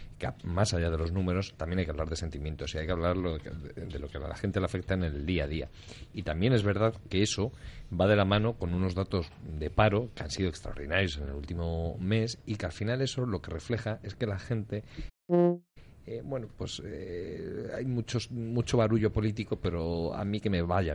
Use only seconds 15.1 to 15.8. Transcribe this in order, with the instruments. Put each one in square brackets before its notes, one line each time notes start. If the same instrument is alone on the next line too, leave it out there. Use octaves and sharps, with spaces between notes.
[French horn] F3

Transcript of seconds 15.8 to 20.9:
eh, bueno, pues eh, hay muchos, mucho barullo político, pero a mí que me vaya